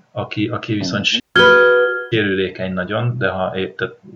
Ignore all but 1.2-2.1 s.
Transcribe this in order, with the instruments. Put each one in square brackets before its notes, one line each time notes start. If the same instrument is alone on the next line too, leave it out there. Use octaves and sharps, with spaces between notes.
[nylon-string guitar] F#4 G#4 B4 [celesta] F6 G#6 G7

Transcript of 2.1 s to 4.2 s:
sérülékeny nagyon, de ha épp, tehát